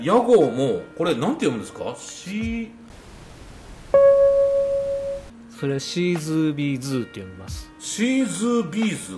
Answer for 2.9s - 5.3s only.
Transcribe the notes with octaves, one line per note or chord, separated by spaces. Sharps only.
C#5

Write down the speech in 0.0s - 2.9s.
屋号もこれなんて読むんですか？シ